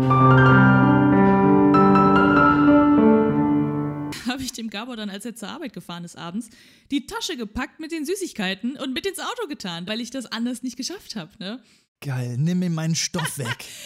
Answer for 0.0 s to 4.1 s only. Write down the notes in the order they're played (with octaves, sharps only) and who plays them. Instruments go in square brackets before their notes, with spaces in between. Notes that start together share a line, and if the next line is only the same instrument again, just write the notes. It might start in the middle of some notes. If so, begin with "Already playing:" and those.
Already playing: [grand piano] C3
D6
C3
F6
G6
F6
G3
D4
G3
D3
G3 E6
E6
D3
F6
D4 E6
D4
A3
D3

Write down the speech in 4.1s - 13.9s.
habe ich dem Gabor dann, als er zur Arbeit gefahren ist abends, die Tasche gepackt mit den Süßigkeiten und mit ins Auto getan, weil ich das anders nicht geschafft habe. Ne? Geil, nimm mir meinen Stoff weg.